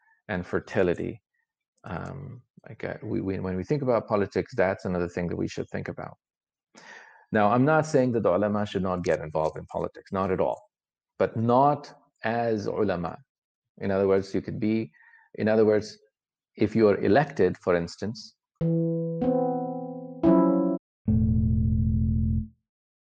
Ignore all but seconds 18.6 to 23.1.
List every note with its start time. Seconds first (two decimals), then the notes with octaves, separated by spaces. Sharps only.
18.61 E3
19.22 B3 C4
20.23 F3 F#3 C#4 E4
21.08 E1 A2 A3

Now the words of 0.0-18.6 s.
and fertility. Um, like uh, we, we, when we think about politics, that's another thing that we should think about. Now, I'm not saying that the ulama should not get involved in politics, not at all, but not as ulama. In other words, you could be, in other words, if you are elected, for instance,